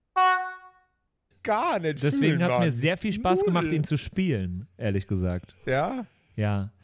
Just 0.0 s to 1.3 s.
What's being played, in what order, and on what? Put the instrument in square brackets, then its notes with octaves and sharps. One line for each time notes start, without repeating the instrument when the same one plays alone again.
[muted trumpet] F#4